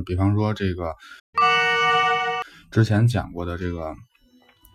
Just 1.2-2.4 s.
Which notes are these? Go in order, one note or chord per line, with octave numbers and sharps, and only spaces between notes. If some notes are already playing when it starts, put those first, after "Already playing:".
A#4 F#5 D6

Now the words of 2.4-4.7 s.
之前讲过的这个